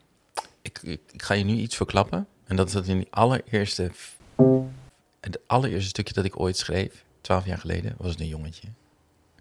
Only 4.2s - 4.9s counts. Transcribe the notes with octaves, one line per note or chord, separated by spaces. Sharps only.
C3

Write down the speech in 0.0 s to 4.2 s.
Ik, ik, ik ga je nu iets verklappen. En dat is dat in die allereerste,